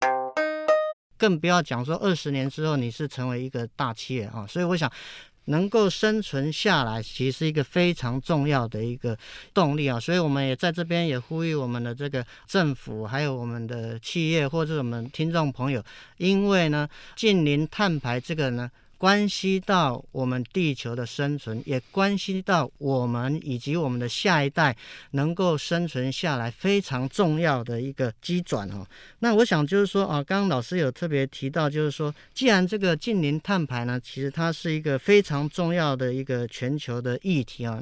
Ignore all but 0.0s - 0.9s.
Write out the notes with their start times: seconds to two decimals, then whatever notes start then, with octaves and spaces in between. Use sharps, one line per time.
0.02 C3
0.37 D#4
0.68 D#5